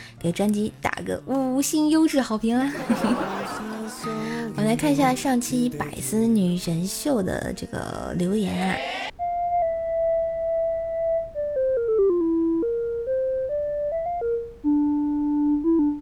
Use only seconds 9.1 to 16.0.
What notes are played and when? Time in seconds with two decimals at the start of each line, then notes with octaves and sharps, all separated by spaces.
9.19 F5
9.51 F5
9.62 E5
11.35 D5
11.56 C5
11.77 A#4
11.88 A4
11.99 G4
12.10 F4
12.21 E4
12.63 A#4
13.07 C5
13.49 D5
13.92 E5
14.06 F5
14.21 A#4
14.64 D4
15.64 E4
15.79 D4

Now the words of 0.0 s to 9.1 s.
给专辑打个五星优质好评啊！我们来看一下上期百思女神秀的这个留言啊。